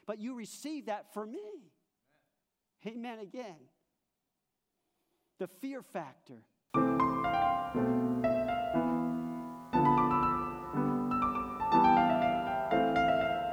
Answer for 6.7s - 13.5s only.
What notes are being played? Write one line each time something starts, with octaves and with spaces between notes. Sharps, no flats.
C3 E3 A3 C4 D6
C6
F5
G5
F5
B2 A3 C4
E5
F5
E3 B3
D3 F3 B3 A5
B5
D6
E6
E6
D3 G3 B3
E6
D6
D6
A5
E3 G3 B3 A5
G5
F5
E5
F5
G5
E3 A3 C4 F5
F5
E5
F5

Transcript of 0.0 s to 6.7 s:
But you received that for me. Amen, again. The fear factor